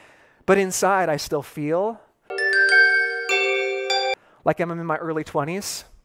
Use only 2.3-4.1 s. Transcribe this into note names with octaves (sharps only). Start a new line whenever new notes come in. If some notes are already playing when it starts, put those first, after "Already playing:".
Already playing: G4 A#4 D5 F#5
A6
G6
A#4 F#5 G6
G4 C5 F#5 D7
C5 G5 D7